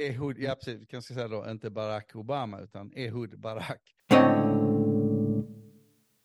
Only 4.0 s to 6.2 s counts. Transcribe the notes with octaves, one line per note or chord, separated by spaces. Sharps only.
C#2 A2 D3 C4 C#5 D#5